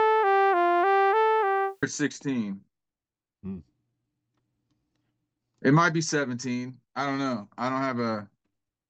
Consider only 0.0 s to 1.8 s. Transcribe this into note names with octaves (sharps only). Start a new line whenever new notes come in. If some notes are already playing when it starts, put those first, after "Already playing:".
Already playing: A4
G4
F4
G4
A4
G4